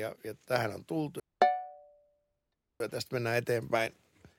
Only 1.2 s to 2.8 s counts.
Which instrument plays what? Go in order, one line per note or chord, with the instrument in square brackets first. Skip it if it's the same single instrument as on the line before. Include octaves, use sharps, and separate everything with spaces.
[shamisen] D5 F#5